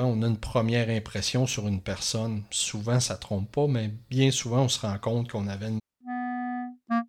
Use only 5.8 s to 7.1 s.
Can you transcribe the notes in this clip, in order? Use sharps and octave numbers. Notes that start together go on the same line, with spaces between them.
B3
A#3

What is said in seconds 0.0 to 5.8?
On a une première impression sur une personne. Souvent, ça ne trompe pas, mais bien souvent, on se rend compte qu'on avait une